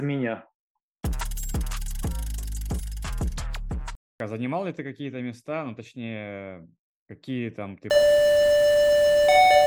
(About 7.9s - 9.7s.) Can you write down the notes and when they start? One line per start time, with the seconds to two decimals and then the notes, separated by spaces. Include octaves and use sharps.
7.91 D5
9.28 F#5
9.51 D5